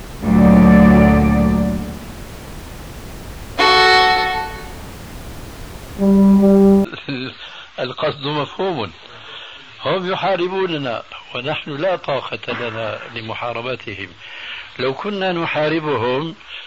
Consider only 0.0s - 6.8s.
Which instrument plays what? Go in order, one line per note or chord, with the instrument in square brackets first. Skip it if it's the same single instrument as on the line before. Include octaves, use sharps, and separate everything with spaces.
[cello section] D2 A#2 D3 F#3 D5
[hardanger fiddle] F#4 A4
[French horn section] G3
G3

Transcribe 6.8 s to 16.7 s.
القصد مفهوم. هم يحاربوننا ونحن لا طاقة لنا لمحاربتهم. لو كنا نحاربهم